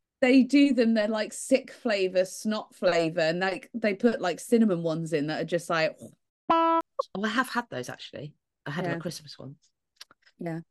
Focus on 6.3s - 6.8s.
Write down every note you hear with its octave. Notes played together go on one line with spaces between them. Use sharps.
E4